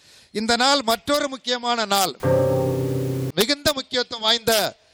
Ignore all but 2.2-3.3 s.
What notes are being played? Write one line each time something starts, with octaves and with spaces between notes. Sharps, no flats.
E1 G2 C3 A#3 C#4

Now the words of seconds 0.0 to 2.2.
இந்த நாள் மற்றொரு முக்கியமான நாள்